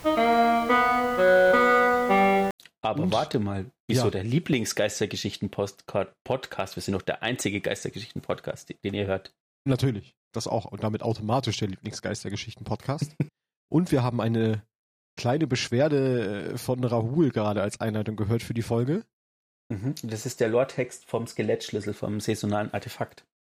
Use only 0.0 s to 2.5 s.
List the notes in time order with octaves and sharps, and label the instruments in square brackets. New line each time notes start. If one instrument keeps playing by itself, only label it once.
[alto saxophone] D#4
A#3
B3
F#3
B3
G3